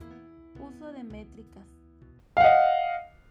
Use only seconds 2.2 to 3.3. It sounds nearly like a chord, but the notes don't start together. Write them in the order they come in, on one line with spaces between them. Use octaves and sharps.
F5 F#5 D#5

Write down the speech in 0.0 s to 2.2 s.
uso de métricas